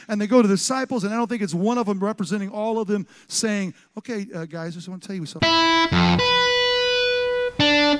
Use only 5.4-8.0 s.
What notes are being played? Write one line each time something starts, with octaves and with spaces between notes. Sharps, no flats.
E4
F2
B4
D4